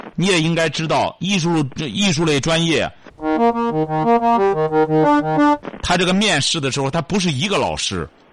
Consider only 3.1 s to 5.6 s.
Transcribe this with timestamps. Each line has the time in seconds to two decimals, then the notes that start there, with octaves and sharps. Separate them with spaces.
3.20 D#3
3.37 A#3
3.54 A#3
3.71 D#3
3.87 D#3
4.04 A#3
4.20 A#3
4.36 G3
4.53 D#3
4.70 D#3
4.87 D#3
5.03 D4
5.20 D#3
5.37 D4